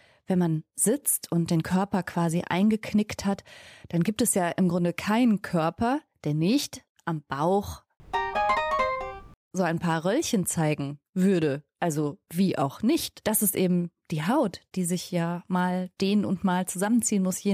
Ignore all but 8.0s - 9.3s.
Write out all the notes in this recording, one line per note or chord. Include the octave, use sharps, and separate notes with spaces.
G4 A#5
D#5 G#5
C6
D#5 A#5
C#6
C5 C6
G4